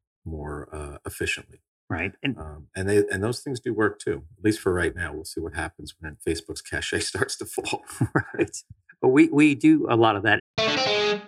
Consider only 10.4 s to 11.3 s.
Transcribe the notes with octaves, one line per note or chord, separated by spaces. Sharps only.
A3
D3
C4
G#3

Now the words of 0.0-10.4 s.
more uh, efficiently. Right. And Um, and they and those things do work too. At least for right now, we'll see what happens when Facebook's cachet starts to fall. right. But we, we do a lot of that.